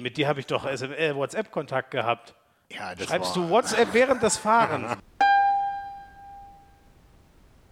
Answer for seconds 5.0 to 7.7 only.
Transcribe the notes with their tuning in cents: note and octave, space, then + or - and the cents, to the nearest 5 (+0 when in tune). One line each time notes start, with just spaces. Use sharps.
G5 +30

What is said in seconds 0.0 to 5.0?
Mit dir habe ich doch äh, WhatsApp-Kontakt gehabt. Ja, Schreibst du WhatsApp während des Fahrens?